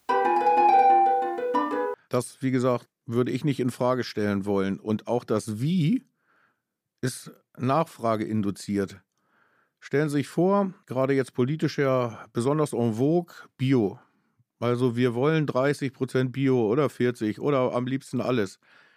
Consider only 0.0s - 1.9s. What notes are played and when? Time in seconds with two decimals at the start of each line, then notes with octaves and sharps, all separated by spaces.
0.09 G4 B4 B5
0.25 F4 G#5
0.36 G#5
0.41 B4
0.46 G#5
0.57 F4 G#5
0.68 G5
0.73 B4
0.79 G5
0.90 F4
1.06 B4
1.22 F4
1.38 B4
1.54 D4 B5
1.71 G#4 B4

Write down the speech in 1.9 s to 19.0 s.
das, wie gesagt, würde ich nicht in Frage stellen wollen. Und auch das Wie ist Nachfrage induziert. Stellen Sie sich vor, gerade jetzt politisch ja besonders en vogue, Bio. Also wir wollen 30 Prozent Bio oder 40 oder am liebsten alles.